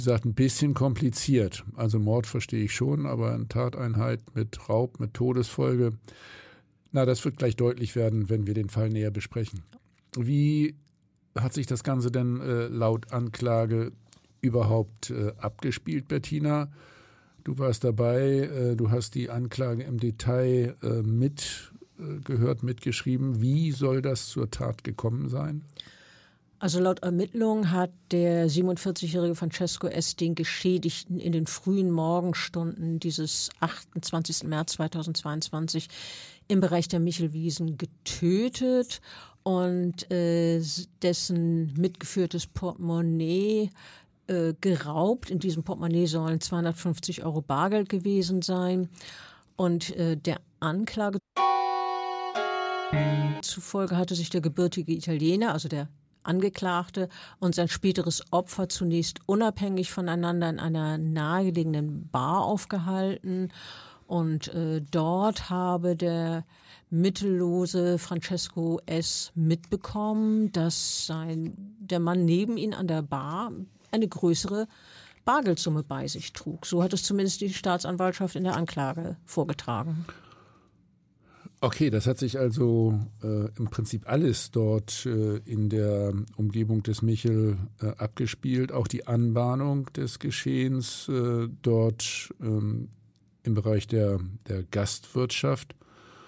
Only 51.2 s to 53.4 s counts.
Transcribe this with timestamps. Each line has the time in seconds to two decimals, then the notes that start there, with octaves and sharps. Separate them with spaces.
51.36 F#4 G4 B4 C#6
52.35 F#4 G#4 D#5 F5
52.93 D3 G#3 D#4